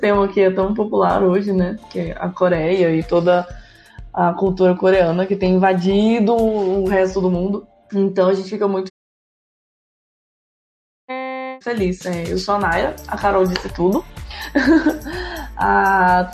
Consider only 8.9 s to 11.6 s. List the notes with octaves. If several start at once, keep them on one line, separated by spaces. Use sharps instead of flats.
C4